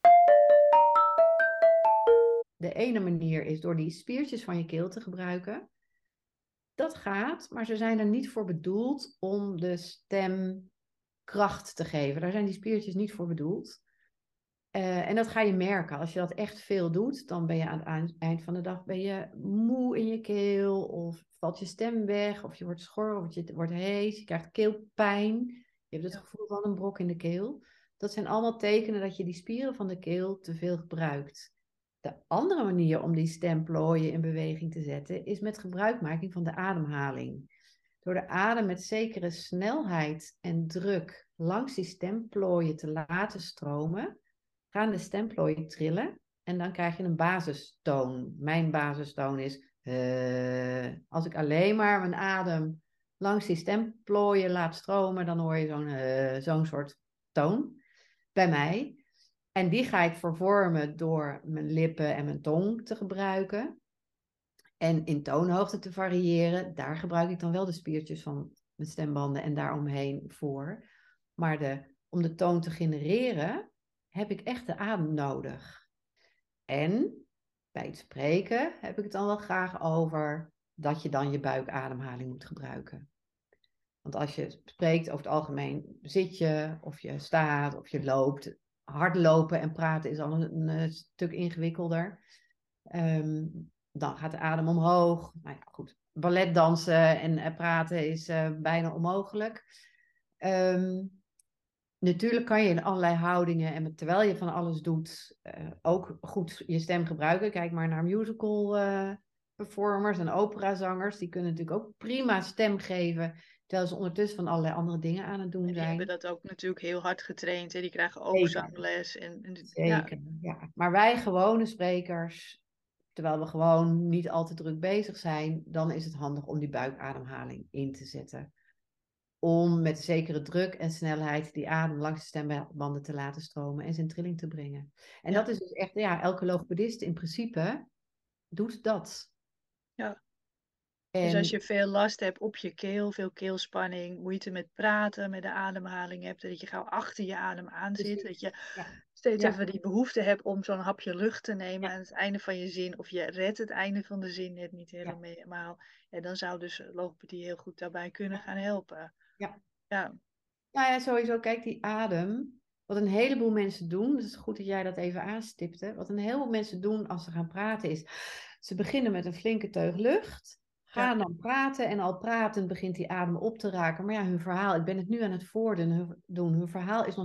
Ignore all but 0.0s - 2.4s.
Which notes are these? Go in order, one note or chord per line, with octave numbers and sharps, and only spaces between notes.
F5
D5
D5
A#5
E6
E5
G6
E5
A5
A#4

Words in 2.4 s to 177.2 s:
De ene manier is door die spiertjes van je keel te gebruiken. Dat gaat, maar ze zijn er niet voor bedoeld om de stem kracht te geven. Daar zijn die spiertjes niet voor bedoeld. Uh, en dat ga je merken. Als je dat echt veel doet, dan ben je aan het eind van de dag ben je moe in je keel, of valt je stem weg, of je wordt schor, of je wordt hees, je krijgt keelpijn. Je hebt het gevoel van een brok in de keel. Dat zijn allemaal tekenen dat je die spieren van de keel te veel gebruikt. De andere manier om die stemplooien in beweging te zetten is met gebruikmaking van de ademhaling. Door de adem met zekere snelheid en druk langs die stemplooien te laten stromen, gaan de stemplooien trillen en dan krijg je een basistoon. Mijn basistoon is uh, als ik alleen maar mijn adem langs die stemplooien laat stromen, dan hoor je zo'n uh, zo'n soort toon bij mij. En die ga ik vervormen door mijn lippen en mijn tong te gebruiken. En in toonhoogte te variëren, daar gebruik ik dan wel de spiertjes van mijn stembanden en daaromheen voor. Maar de, om de toon te genereren, heb ik echt de adem nodig. En bij het spreken heb ik het dan wel graag over dat je dan je buikademhaling moet gebruiken. Want als je spreekt over het algemeen, zit je of je staat of je loopt. Hardlopen en praten is al een, een stuk ingewikkelder. Um, dan gaat de adem omhoog. Nou ja, goed. Balletdansen en uh, praten is uh, bijna onmogelijk. Um, natuurlijk kan je in allerlei houdingen en terwijl je van alles doet, ook goed je stem gebruiken. Kijk maar naar musical performers en operazangers. Die kunnen natuurlijk ook prima stem geven. Terwijl ze ondertussen van allerlei andere dingen aan het doen zijn. Die hebben dat ook natuurlijk heel hard getraind. Hè? Die krijgen ook zangles. En, en, Zeker, ja. ja. Maar wij gewone sprekers, terwijl we gewoon niet al te druk bezig zijn, dan is het handig om die buikademhaling in te zetten. Om met zekere druk en snelheid die adem langs de stembanden te laten stromen en zijn trilling te brengen. En dat is dus echt, ja, elke logopedist in principe doet dat. Ja. Dus als je veel last hebt op je keel, veel keelspanning, moeite met praten, met de ademhaling hebt, dat je gauw achter je adem aan zit, dat je steeds even die behoefte hebt om zo'n hapje lucht te nemen aan het einde van je zin, of je redt het einde van de zin net niet helemaal, ja. dan zou dus logopedie heel goed daarbij kunnen gaan helpen. Ja. ja. Nou ja, sowieso, kijk, die adem, wat een heleboel mensen doen, dus het is goed dat jij dat even aanstipte, wat een heleboel mensen doen als ze gaan praten is, ze beginnen met een flinke teug lucht, gaan dan praten en al pratend begint die adem op te raken. Maar ja, hun verhaal, ik ben het nu aan het voordoen, hun verhaal is nog